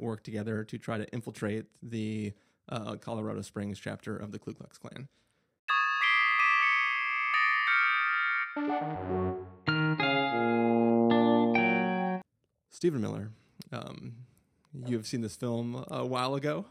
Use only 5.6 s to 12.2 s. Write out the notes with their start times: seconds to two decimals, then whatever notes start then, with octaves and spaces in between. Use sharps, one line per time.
5.68 C#6 D#6 G#6 A6 E7
6.01 D6 B6 C7 D7 G7
6.39 D6 B6 D#7 E7
6.60 D#6 B6 C#7 D7
7.34 D#6 A6 A#6 C7 D7
7.67 F6 G6 C#7
8.56 D4
8.68 G#4 F#5
8.81 D#3
8.95 F#2
9.10 F#4 A4
9.68 D#3 F6
10.00 C#3 G#4 F5
10.31 A#2
11.11 D4
11.55 F#3 G5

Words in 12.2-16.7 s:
Stephen Miller, um, you have seen this film a while ago.